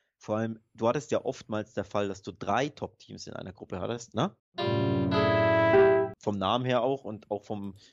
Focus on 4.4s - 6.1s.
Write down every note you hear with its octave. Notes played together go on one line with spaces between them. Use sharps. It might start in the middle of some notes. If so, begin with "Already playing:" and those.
F#2 A2 C3 G3 F4
D4 E4 G#4 A4
G4